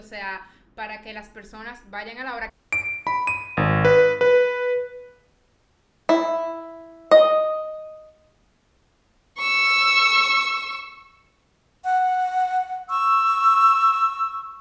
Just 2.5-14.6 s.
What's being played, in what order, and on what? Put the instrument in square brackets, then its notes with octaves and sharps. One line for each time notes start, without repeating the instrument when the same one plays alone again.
[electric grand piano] D7
B5
D#7
G#1
B4
B4
[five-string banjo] E4
D#5
[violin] C#6 E6
[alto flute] F#5
[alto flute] C#6 [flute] E6